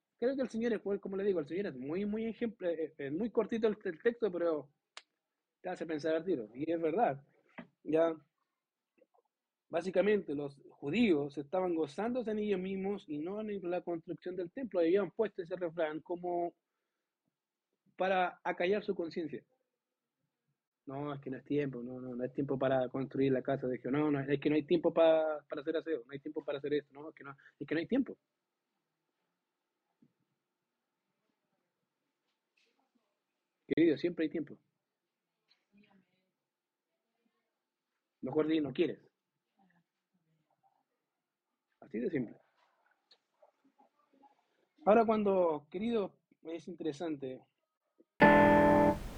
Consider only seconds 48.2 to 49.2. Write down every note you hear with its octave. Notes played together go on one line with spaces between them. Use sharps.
G#2 E3 G#3 D4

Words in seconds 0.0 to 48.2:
Creo que el Señor es, como le digo, el Señor es muy, muy ejemplo, eh, es muy cortito el, texto, pero te hace pensar al tiro. Y es verdad. Ya, básicamente los judíos estaban gozándose en ellos mismos y no en la construcción del templo. Habían puesto ese refrán como para acallar su conciencia. No, es que no es tiempo, no, no, no es tiempo para construir la casa Jehová, no, no, es que no hay tiempo para, para hacer aseo, no hay tiempo para hacer esto, no, es que no, es que no hay tiempo. Querido, siempre hay tiempo. Mejor di, no quieres. Así de simple. Ahora cuando, querido, es interesante,